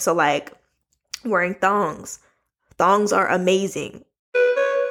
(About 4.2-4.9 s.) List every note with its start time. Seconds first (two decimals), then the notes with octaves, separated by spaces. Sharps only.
4.35 B4
4.56 C#5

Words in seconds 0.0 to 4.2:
So, like wearing thongs. Thongs are amazing.